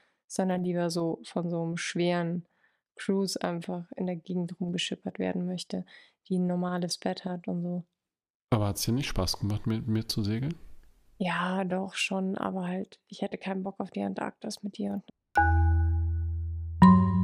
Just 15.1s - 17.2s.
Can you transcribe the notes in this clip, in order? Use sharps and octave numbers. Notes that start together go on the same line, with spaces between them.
E2 F#6
G2 F#3 C6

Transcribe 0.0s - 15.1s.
sondern lieber so von so einem schweren Cruise einfach in der Gegend rumgeschippert werden möchte, die ein normales Bett hat und so. Aber hat es dir nicht Spaß gemacht, mit mir zu segeln? Ja, doch schon, aber halt, ich hätte keinen Bock auf die Antarktis mit dir und